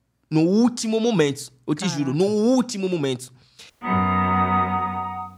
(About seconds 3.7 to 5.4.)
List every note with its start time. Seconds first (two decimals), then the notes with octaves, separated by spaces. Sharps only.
3.82 F#2 B3 F#5 A#5 D#6